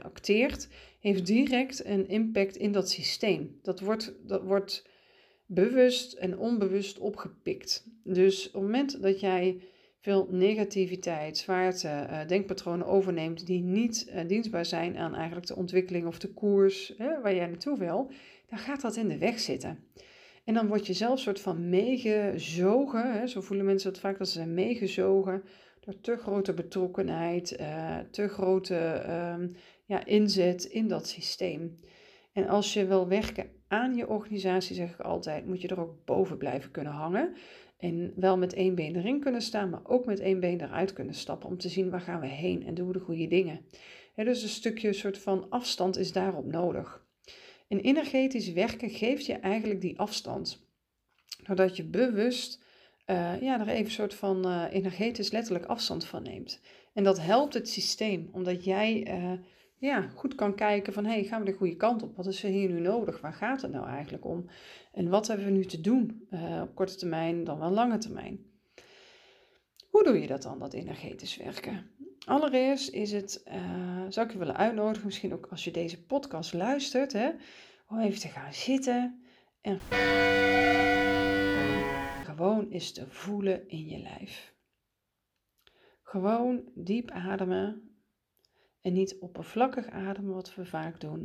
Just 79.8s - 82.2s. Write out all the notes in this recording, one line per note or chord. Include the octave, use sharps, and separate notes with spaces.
G2 B4 F#5
C#3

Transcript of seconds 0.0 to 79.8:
acteert, heeft direct een impact in dat systeem. Dat wordt, dat wordt bewust en onbewust opgepikt. Dus op het moment dat jij veel negativiteit, zwaarte, uh, denkpatronen overneemt die niet uh, dienstbaar zijn aan eigenlijk de ontwikkeling of de koers hè, waar jij naartoe wil, dan gaat dat in de weg zitten. En dan word je zelf soort van meegezogen, hè, zo voelen mensen het vaak dat ze zijn meegezogen door te grote betrokkenheid, uh, te grote um, ja, inzet in dat systeem. En als je wil werken aan je organisatie, zeg ik altijd, moet je er ook boven blijven kunnen hangen. En wel met één been erin kunnen staan, maar ook met één been eruit kunnen stappen om te zien waar gaan we heen en doen we de goede dingen. dus een stukje soort van afstand is daarop nodig. En energetisch werken geeft je eigenlijk die afstand. Doordat je bewust uh, ja, er even een soort van uh, energetisch letterlijk afstand van neemt. En dat helpt het systeem, omdat jij uh, ja, goed kan kijken van, hé, hey, gaan we de goede kant op? Wat is er hier nu nodig? Waar gaat het nou eigenlijk om? En wat hebben we nu te doen op korte termijn dan wel lange termijn? Hoe doe je dat dan, dat energetisch werken? Allereerst is het, zou ik je willen uitnodigen, misschien ook als je deze podcast luistert, hè, om even te gaan zitten en